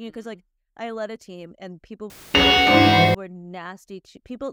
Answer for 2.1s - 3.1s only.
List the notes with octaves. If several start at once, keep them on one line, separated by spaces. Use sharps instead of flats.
C#4 F#4 G#4 B4 F7
G#2 E3 D4 C5 D5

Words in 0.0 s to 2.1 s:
know, because like mm-hmm. I led a team and people